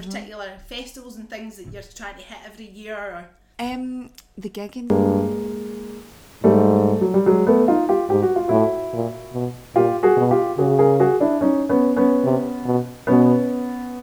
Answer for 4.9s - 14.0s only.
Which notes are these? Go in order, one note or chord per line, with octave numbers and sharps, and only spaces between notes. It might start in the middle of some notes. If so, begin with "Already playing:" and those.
Already playing: G2 G#3 A#3
G#2 G3 A3
F#3
G3
F#3 G#3
A3 B3
D#4 F4
F4 G4
G#2 G4
F#4
F4
A2 E4 F#4
A#2
B2
A#2 F4 G4
F#4 G#4
B2
F4 G4
C#3 F#4 G#4
G#4 A#4
F#4 G#4
D4 E4
C#4 D#4
B3 C#4
B3 C#4
C3
B2
B2 B3 C#4